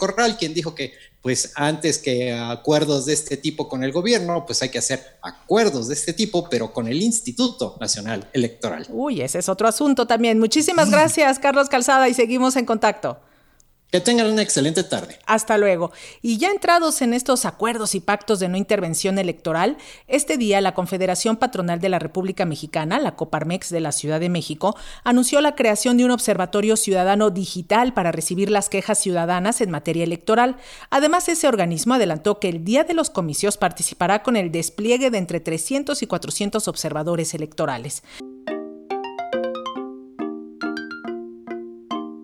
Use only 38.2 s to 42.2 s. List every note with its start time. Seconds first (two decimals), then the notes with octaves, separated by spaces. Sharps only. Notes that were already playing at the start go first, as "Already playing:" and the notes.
Already playing: C4 G4
38.47 A#3 D#4 G4 D#5
38.90 C4 G4 G5
39.04 A#5
39.19 F5
39.33 A#3 F4 C5
39.44 C5
39.55 D#6
39.66 C6
39.76 C4 G4
40.19 A#3 D#4 G4
40.61 A#3 D#4 G4 F6
40.77 G6
40.91 F6
41.05 A#3 F4
41.47 A#3 F4
41.91 A#3 D#4 G4 C6